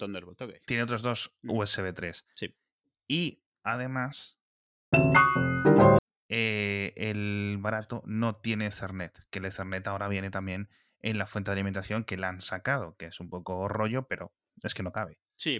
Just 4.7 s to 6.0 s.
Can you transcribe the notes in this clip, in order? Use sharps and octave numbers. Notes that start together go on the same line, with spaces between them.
A1 D2 C3 E5 E7
C#6 D#6 F#6 C7
F1
D3 D#3 G3 E4 G4 A#4
D2 A2 G3 C5 C#5 C6